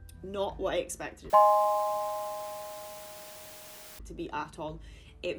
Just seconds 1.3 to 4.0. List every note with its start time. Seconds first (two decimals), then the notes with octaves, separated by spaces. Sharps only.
1.33 D#5 G#5 C6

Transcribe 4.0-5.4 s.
it to be at all. It